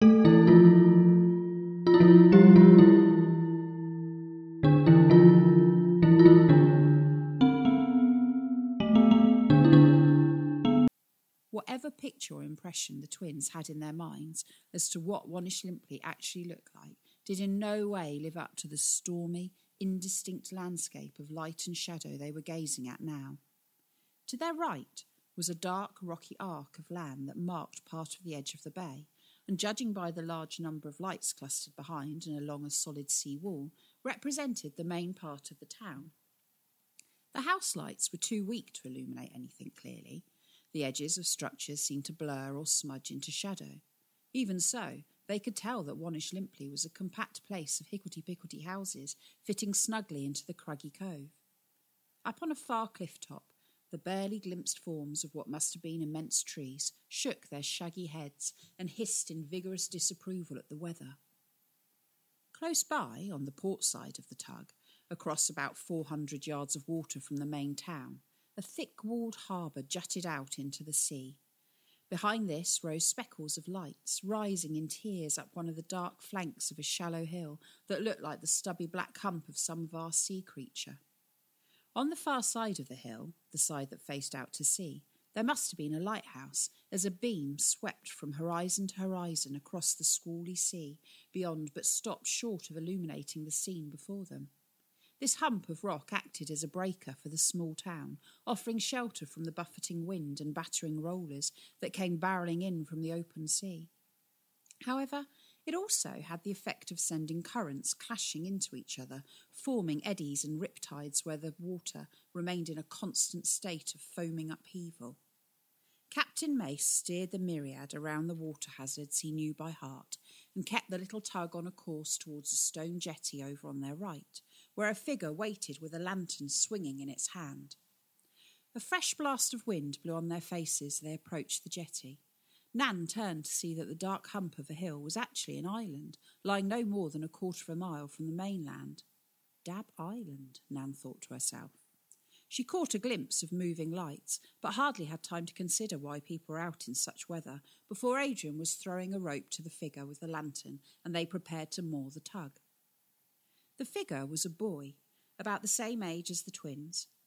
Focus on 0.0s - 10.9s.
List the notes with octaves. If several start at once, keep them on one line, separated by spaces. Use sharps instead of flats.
A3 A4
E3 E4
F3 F4
F4
E4
F3 F4
G3 G4
F3 F4
E3 E4
D3 D4
E3 E4
F3 F4
E3 E4
F4
E3 E4
D3 D4
C4
B3
A3
B3
B3
D3 D4
E4
D3 D4
B3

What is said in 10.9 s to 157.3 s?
Whatever picture or impression the twins had in their minds as to what Wannish Limply actually looked like did in no way live up to the stormy, indistinct landscape of light and shadow they were gazing at now. To their right was a dark, rocky arc of land that marked part of the edge of the bay, and judging by the large number of lights clustered behind and along a solid sea wall, represented the main part of the town. The house lights were too weak to illuminate anything clearly. The edges of structures seemed to blur or smudge into shadow. Even so, they could tell that Wannish Limply was a compact place of hicklety-picklety houses fitting snugly into the craggy cove. Up on a far cliff top, the barely glimpsed forms of what must have been immense trees shook their shaggy heads and hissed in vigorous disapproval at the weather. Close by, on the port side of the tug, across about four hundred yards of water from the main town, a thick walled harbour jutted out into the sea. Behind this rose speckles of lights, rising in tiers up one of the dark flanks of a shallow hill that looked like the stubby black hump of some vast sea creature. On the far side of the hill, the side that faced out to sea, there must have been a lighthouse, as a beam swept from horizon to horizon across the squally sea beyond, but stopped short of illuminating the scene before them. This hump of rock acted as a breaker for the small town, offering shelter from the buffeting wind and battering rollers that came barrelling in from the open sea. However, it also had the effect of sending currents clashing into each other, forming eddies and riptides where the water remained in a constant state of foaming upheaval. Captain Mace steered the myriad around the water hazards he knew by heart and kept the little tug on a course towards a stone jetty over on their right, where a figure waited with a lantern swinging in its hand. A fresh blast of wind blew on their faces as they approached the jetty. Nan turned to see that the dark hump of a hill was actually an island, lying no more than a quarter of a mile from the mainland. Dab Island, Nan thought to herself. She caught a glimpse of moving lights, but hardly had time to consider why people were out in such weather before Adrian was throwing a rope to the figure with the lantern and they prepared to moor the tug. The figure was a boy, about the same age as the twins.